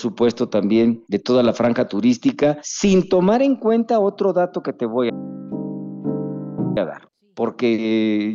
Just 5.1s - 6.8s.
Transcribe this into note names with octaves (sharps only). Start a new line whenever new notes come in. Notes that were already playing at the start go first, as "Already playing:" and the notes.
Already playing: D3 G3 C4 D#4
D3 G3 C4 D#4
D3 G3 C4 D#4
C3 D#3 F#3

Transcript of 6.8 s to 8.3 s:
a dar porque